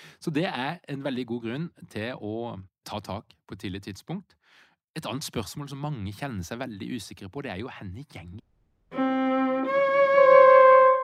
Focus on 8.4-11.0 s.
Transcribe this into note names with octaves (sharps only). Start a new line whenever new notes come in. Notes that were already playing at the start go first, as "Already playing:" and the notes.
C4
C#5
C5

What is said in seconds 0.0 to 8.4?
Så det er en veldig god grunn til å ta tak på et tidlig tidspunkt. Et annet spørsmål som mange kjenner seg veldig usikre på, det er jo hvor gjeng